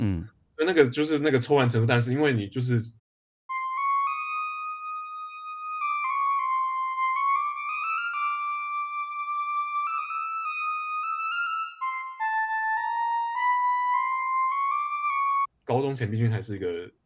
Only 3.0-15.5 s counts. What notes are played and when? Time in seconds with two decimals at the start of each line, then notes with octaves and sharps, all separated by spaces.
3.49 C6
3.77 C#6
4.07 D#6
5.81 D6
6.04 C6
6.10 C#6
6.39 C6
6.97 C6
7.16 C#6
7.36 D6
7.55 D6
7.69 D#6
7.84 E6
7.98 F6
8.14 D6
9.87 E6
9.98 D#6
10.10 E6
10.45 D#6
11.03 E6
11.18 E6
11.32 F6
11.47 E6
11.81 C6
12.20 A5
12.49 A5
12.77 A#5
13.35 B5
13.94 C6
14.52 C#6
14.71 D6
14.90 D6
15.03 D6
15.10 C#6